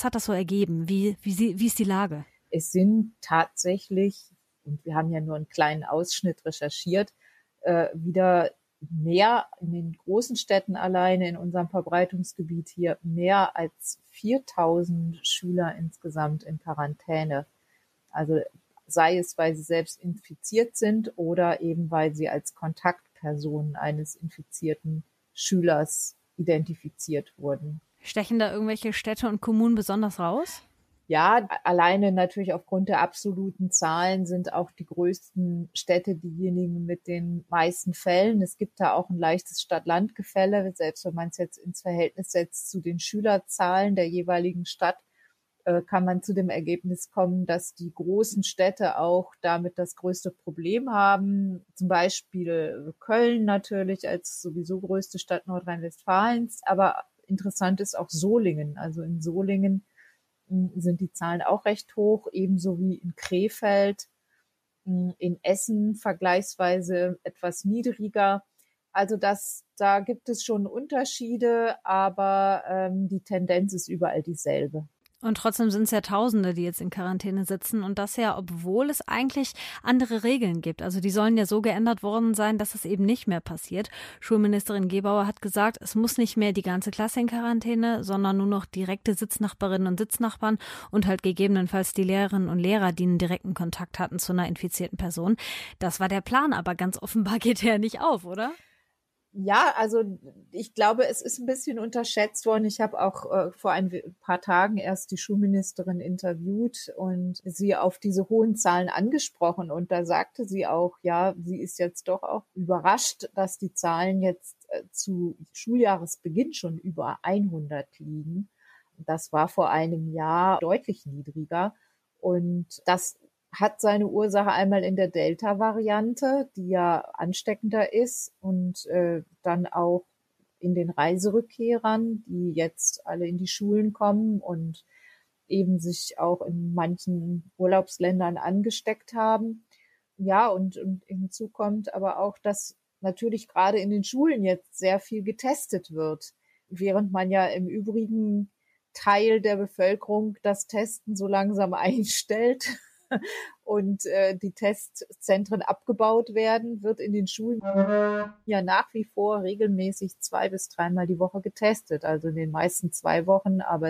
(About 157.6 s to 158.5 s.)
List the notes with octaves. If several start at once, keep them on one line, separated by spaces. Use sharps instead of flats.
G3
G3
G#3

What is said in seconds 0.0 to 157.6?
hat das so ergeben? Wie, wie, wie ist die Lage? Es sind tatsächlich, und wir haben ja nur einen kleinen Ausschnitt recherchiert, äh, wieder mehr in den großen Städten alleine in unserem Verbreitungsgebiet hier mehr als 4000 Schüler insgesamt in Quarantäne. Also sei es, weil sie selbst infiziert sind oder eben weil sie als Kontaktpersonen eines infizierten Schülers identifiziert wurden. Stechen da irgendwelche Städte und Kommunen besonders raus? Ja, alleine natürlich aufgrund der absoluten Zahlen sind auch die größten Städte diejenigen mit den meisten Fällen. Es gibt da auch ein leichtes Stadt-Land-Gefälle, selbst wenn man es jetzt ins Verhältnis setzt zu den Schülerzahlen der jeweiligen Stadt kann man zu dem Ergebnis kommen, dass die großen Städte auch damit das größte Problem haben. Zum Beispiel Köln natürlich als sowieso größte Stadt Nordrhein-Westfalens. Aber interessant ist auch Solingen. Also in Solingen hm, sind die Zahlen auch recht hoch, ebenso wie in Krefeld. Hm, in Essen vergleichsweise etwas niedriger. Also das, da gibt es schon Unterschiede, aber ähm, die Tendenz ist überall dieselbe. Und trotzdem sind es ja Tausende, die jetzt in Quarantäne sitzen und das ja, obwohl es eigentlich andere Regeln gibt. Also die sollen ja so geändert worden sein, dass es eben nicht mehr passiert. Schulministerin Gebauer hat gesagt, es muss nicht mehr die ganze Klasse in Quarantäne, sondern nur noch direkte Sitznachbarinnen und Sitznachbarn und halt gegebenenfalls die Lehrerinnen und Lehrer, die einen direkten Kontakt hatten zu einer infizierten Person. Das war der Plan, aber ganz offenbar geht der nicht auf, oder? Ja, also ich glaube, es ist ein bisschen unterschätzt worden. Ich habe auch äh, vor ein paar Tagen erst die Schulministerin interviewt und sie auf diese hohen Zahlen angesprochen. Und da sagte sie auch, ja, sie ist jetzt doch auch überrascht, dass die Zahlen jetzt äh, zu Schuljahresbeginn schon über 100 liegen. Das war vor einem Jahr deutlich niedriger. Und das hat seine Ursache einmal in der Delta-Variante, die ja ansteckender ist und äh, dann auch in den Reiserückkehrern, die jetzt alle in die Schulen kommen und eben sich auch in manchen Urlaubsländern angesteckt haben. Ja, und, und hinzu kommt aber auch, dass natürlich gerade in den Schulen jetzt sehr viel getestet wird, während man ja im übrigen Teil der Bevölkerung das Testen so langsam einstellt und äh, die Testzentren abgebaut werden, wird in den Schulen